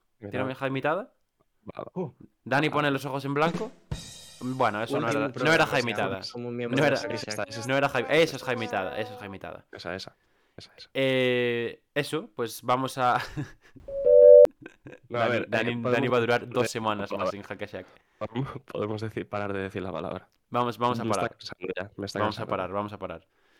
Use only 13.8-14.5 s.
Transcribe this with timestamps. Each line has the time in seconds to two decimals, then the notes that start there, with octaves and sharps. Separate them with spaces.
13.88 C#5
14.05 B4 D5
14.22 B4 D5